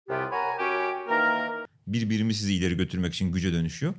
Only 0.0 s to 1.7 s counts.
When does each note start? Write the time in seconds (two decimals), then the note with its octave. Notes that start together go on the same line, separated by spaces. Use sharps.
0.09 C2 F#2 C3 B3 F4 G4
0.32 A#4 C#5 F#5 G#5 A#5 B5
0.59 F#2 C#4 F#4 G4 C#5 G5
1.08 D#3 E3 A#3 A#4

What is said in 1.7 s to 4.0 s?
Bir birimi sizi ileri götürmek için güce dönüşüyor.